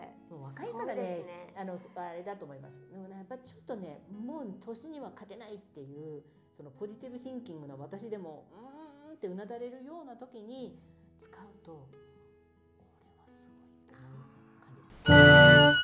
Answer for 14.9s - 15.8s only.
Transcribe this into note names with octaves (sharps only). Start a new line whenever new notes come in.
F2 B2 D3 D4 A4 F#6 B6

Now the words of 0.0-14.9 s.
もう若いからねですね。あのあれだと思います。でもねやっぱちょっとねもう年には勝てないっていうそのポジティブシンキングな私でもうーんってうなだれるような時に使うとこれはすごいと思う感じです。